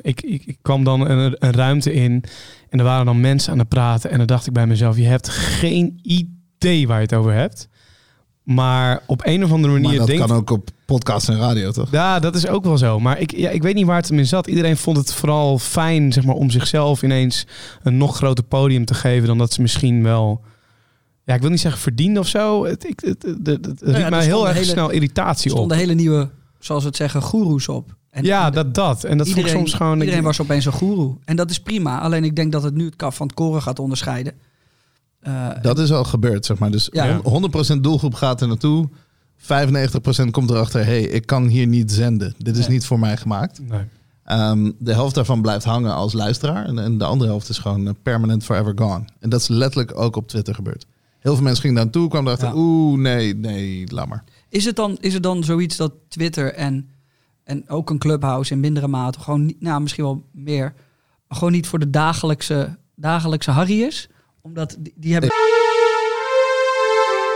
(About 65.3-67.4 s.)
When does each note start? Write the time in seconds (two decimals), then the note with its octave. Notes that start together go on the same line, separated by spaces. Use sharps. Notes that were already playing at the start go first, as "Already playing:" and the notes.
Already playing: A4 A#4
65.52 A#4
65.83 A4
66.13 C5
66.43 C5
66.74 A4
67.05 G4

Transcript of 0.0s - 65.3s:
Ik, ik, ik kwam dan een, een ruimte in en er waren dan mensen aan het praten. En dan dacht ik bij mezelf: je hebt geen idee waar je het over hebt. Maar op een of andere manier maar dat denk kan ook op podcast en radio, toch? ja, dat is ook wel zo. Maar ik, ja, ik weet niet waar het hem in zat. Iedereen vond het vooral fijn zeg maar, om zichzelf ineens een nog groter podium te geven dan dat ze misschien wel. Ja, ik wil niet zeggen verdiende of zo. Het, ik, het, het, het, het riep ja, er mij heel erg hele- snel Er irritatie op. stonden hele nieuwe, zoals we het zeggen, goeroes op. En, ja, en dat dat. En dat vond ik iedereen, soms gewoon... iedereen was opeens een goeroe. En dat is prima. Alleen ik denk dat het nu het kaf van het koren gaat onderscheiden. Eh, Dat is al gebeurd, zeg maar. Dus Ja. 100% doelgroep gaat er naartoe. 95% komt erachter, hey, ik kan hier niet zenden. Dit is Nee. niet voor mij gemaakt. Nee. Ehm, de helft daarvan blijft hangen als luisteraar. En, en de andere helft is gewoon eh, permanent forever gone. En dat is letterlijk ook op Twitter gebeurd. Heel veel mensen gingen daar naartoe, kwamen erachter, Ja. oeh, nee, nee, laat maar. Is het dan, is het dan zoiets dat Twitter en, en ook een clubhouse in mindere mate gewoon niet, nou misschien wel meer, maar gewoon niet voor de dagelijkse, dagelijkse Harry is? Omdat die, die hebben.